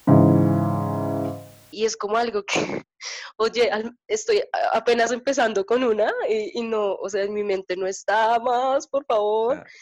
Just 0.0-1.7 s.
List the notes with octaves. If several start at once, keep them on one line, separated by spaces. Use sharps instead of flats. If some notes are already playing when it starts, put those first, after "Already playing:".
G#2 C#3 E3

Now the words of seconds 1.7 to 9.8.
Y es como algo que, oye, estoy apenas empezando con una y, no, o sea, en mi mente no está más, por favor.